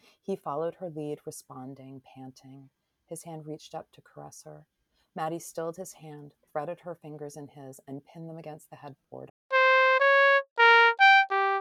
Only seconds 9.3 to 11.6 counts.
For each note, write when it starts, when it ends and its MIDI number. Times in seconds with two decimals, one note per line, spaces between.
9.53 9.96 72
10.00 10.38 73
10.58 10.89 70
11.00 11.21 79
11.30 11.58 67